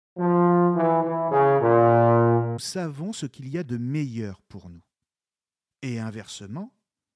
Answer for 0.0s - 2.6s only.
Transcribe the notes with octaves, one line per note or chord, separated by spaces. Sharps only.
F3
E3
E3
C#3
A#2